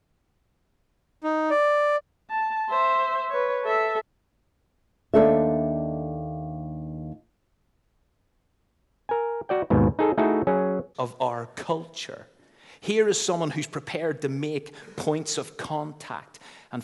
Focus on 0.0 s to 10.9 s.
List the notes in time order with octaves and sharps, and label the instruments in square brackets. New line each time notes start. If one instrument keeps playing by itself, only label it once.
[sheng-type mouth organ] D#4
D5
[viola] A5
C5 E5
B4 C#5
A4 E5
[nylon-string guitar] D#2 D4 A4 E5
[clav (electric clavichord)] A#4 G#5
F#4 D5 G5
D#2 G#2 B2
D#4 G#4 A4
A3 D#4 E4 F#4 G#4 A4
F#3 C#4 G#4